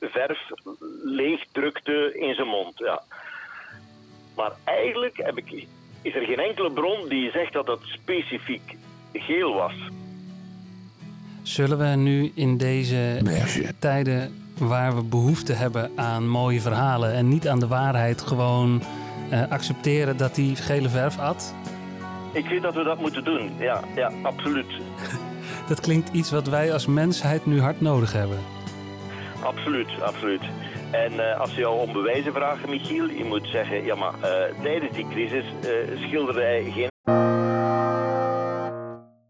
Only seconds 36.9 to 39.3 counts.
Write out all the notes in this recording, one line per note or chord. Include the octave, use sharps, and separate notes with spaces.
A#2 F3 C4 D#5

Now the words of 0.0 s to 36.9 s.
verf leegdrukte in zijn mond. Ja. Maar eigenlijk heb ik, is er geen enkele bron die zegt dat het specifiek geel was. Zullen we nu in deze tijden waar we behoefte hebben aan mooie verhalen en niet aan de waarheid gewoon uh, accepteren dat hij gele verf at? Ik vind dat we dat moeten doen, ja, ja absoluut. dat klinkt iets wat wij als mensheid nu hard nodig hebben. Absoluut, absoluut. En uh, als je jou om bewijzen vraagt, Michiel, je moet zeggen, ja maar uh, tijdens die crisis uh, schilderde hij geen